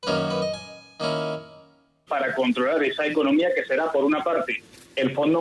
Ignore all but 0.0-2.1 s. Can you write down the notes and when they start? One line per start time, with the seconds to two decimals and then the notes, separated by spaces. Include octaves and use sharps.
0.03 B4
0.07 F#2 D#3 F#3 A#3 C#4 A#4
0.30 B4
0.42 D#5
0.54 G#5
1.00 D#3 A#3 C#4 E4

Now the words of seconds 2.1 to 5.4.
para controlar esa economía, que será, por una parte, el Fondo